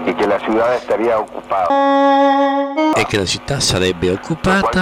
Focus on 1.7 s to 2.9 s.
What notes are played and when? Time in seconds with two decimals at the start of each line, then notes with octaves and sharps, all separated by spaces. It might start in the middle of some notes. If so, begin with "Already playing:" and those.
Already playing: C#4
2.77 D#4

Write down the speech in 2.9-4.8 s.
e che la città sarebbe occupata.